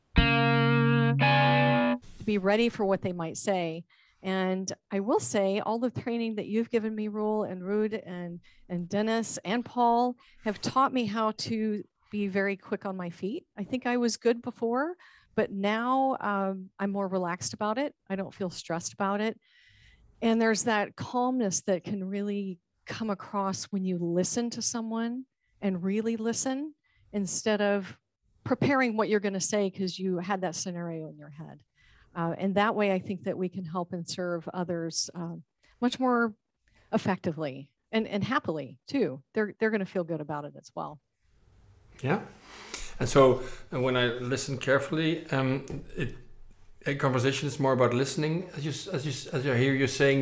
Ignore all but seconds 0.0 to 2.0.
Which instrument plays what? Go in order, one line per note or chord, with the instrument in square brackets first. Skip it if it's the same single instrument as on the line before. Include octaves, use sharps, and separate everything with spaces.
[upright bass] C#3 [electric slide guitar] A#3
[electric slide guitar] B3 D5 G#5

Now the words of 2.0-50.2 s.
to be ready for what they might say. And I will say all the training that you've given me, Roel and Ruud and, and Dennis and Paul have taught me how to be very quick on my feet. I think I was good before, but now um, I'm more relaxed about it. I don't feel stressed about it. And there's that calmness that can really come across when you listen to someone and really listen instead of preparing what you're going to say because you had that scenario in your head. Uh, and that way, I think that we can help and serve others uh, much more effectively and, and happily too. They're, they're going to feel good about it as well. Yeah. And so uh, when I listen carefully, um, it, a conversation is more about listening, as you, as you, as I hear you saying